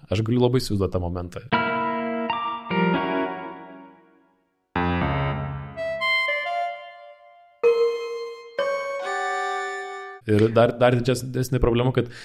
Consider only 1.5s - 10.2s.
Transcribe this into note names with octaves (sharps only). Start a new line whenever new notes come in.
A#3 E4 B5 F6
A#5 D6
F3 G3 A#4
C#4 E4 F#4 A#4
F2
C#2
E5
C6
D5
F5
A#4 C6
C#5 C#6
G4 F#5 A6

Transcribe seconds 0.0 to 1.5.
Aš galiu labai įsivaizduoti tą momentą.